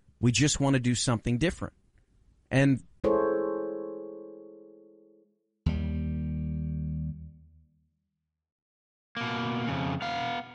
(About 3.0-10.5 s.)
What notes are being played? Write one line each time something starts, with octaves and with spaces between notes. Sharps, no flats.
G#3 E4 G#4 A4 C5 C#5
D#2 G3
B2 A#3
F2 C#3
B3 F5